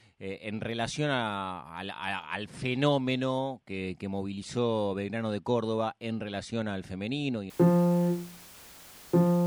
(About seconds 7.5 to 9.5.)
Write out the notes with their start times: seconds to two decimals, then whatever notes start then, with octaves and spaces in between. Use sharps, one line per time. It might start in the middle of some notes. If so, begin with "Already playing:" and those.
7.59 F3
9.13 F3